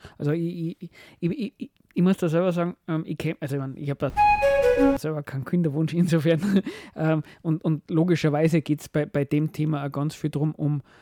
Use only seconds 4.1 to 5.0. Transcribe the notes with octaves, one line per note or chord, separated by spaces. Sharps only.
G#5
C#5
B4
C#4